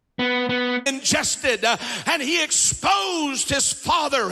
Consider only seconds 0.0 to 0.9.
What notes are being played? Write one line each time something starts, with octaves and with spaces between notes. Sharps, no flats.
B3
B3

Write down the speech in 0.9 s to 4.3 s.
ingested, uh, and he exposed his father.